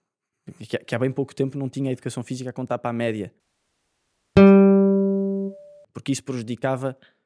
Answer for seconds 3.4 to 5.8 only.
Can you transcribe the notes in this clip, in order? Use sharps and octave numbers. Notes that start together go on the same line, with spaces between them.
G3